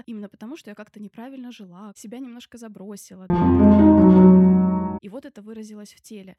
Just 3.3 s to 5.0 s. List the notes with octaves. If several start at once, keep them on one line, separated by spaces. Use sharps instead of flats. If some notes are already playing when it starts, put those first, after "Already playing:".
Already playing: F3
F2
G#3
D#4
F#3
F#3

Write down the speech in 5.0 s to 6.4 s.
И вот это выразилось в теле.